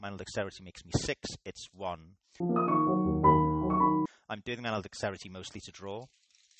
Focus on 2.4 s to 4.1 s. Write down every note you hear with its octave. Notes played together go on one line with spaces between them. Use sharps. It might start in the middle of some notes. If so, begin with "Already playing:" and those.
Already playing: F3
A#3
D#6
D#3 C#6
F#3
D#2
D#2 B5
D#3
F#3
C#6
D#3 B5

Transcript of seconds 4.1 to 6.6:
I'm doing manual dexterity mostly to draw,